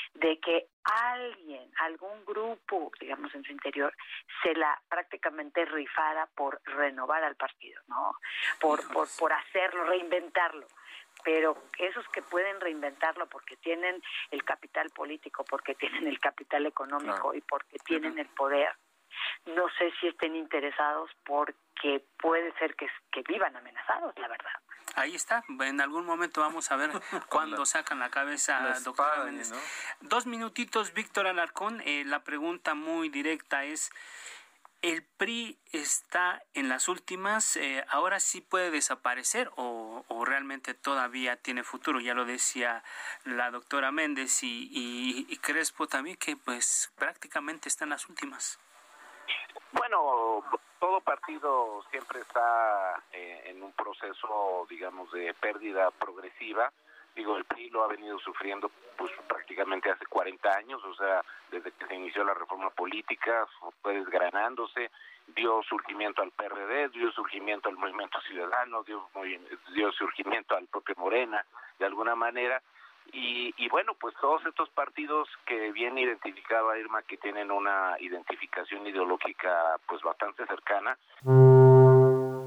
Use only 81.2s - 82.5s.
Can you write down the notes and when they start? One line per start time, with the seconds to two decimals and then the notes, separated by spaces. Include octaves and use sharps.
81.25 C3